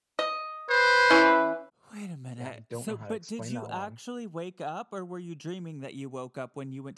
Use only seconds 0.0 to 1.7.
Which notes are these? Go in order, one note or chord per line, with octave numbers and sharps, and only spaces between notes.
D#5
B4 C5
E3 C#4 E4